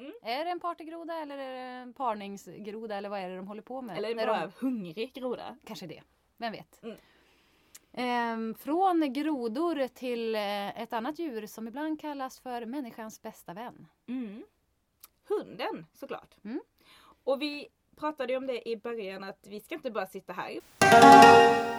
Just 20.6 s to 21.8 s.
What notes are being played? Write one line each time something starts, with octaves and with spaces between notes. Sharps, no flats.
G4
A#3
C#4
G4
A#4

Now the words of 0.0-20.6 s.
Mm. Är det en partygroda eller är det en parningsgroda eller vad är det de håller på med? Eller När bara de, hungrig groda. kanske det. Vem vet? Mm. Ehm, från grodor till eh, ett annat djur som ibland kallas för människans bästa vän. Mm. Hunden såklart. Mm. Och vi pratade om det i början att vi ska inte bara sitta här i